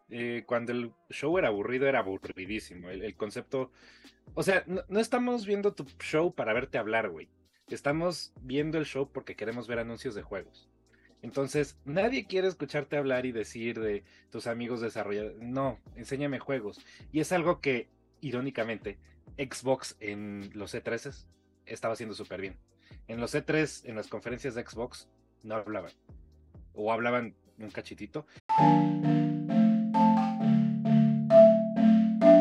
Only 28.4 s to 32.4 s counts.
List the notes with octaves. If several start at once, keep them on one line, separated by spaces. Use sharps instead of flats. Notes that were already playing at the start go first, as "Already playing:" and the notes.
A5
D#3 F#3 A#3 D4 G#5
D#3 F#3 A#3 D4
F3 A3 C4
F3 A3 C4 A5
G5
D3 F#3 A3
D3 F#3 A3
F#3 A3 C4 E5
F#3 A3 C4
F#3 B3 D4 E5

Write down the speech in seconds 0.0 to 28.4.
Eh, cuando el show era aburrido, era aburridísimo. El, concepto. O sea, no, estamos viendo tu show para verte hablar, güey. Estamos viendo el show porque queremos ver anuncios de juegos. Entonces, nadie quiere escucharte hablar y decir de tus amigos desarrolladores. No, enséñame juegos. Y es algo que, irónicamente, Xbox en los E3 estaba haciendo súper bien. En los E3, en las conferencias de Xbox, no hablaban. O hablaban un cachitito.